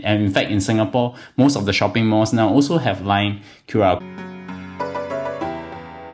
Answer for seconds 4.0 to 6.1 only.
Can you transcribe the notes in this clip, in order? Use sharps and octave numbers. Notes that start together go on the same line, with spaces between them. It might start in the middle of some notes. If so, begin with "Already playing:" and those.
Already playing: F#2 C#3 F#3
F#3
F#2
C#3 B4 D5
B4 D5
C#3 C#5 E5
B4 D5
E2 E4 G4
E2